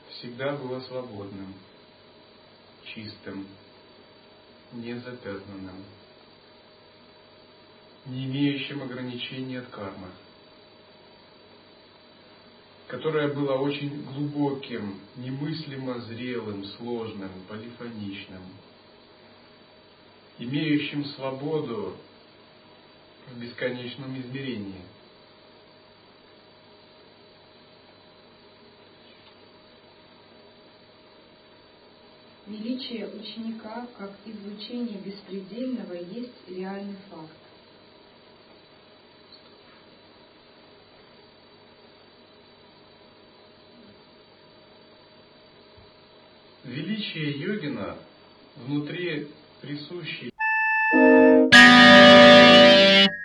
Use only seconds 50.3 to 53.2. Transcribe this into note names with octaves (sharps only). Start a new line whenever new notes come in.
A5
C4 D#4 A#4
A1 G3 B3 D5 G#6 A#6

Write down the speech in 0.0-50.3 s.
всегда было свободным, чистым, незапятнанным, не имеющим ограничений от кармы которое было очень глубоким, немыслимо зрелым, сложным, полифоничным, имеющим свободу в бесконечном измерении. Величие ученика как излучение беспредельного есть реальный факт. Величие йогина внутри присуще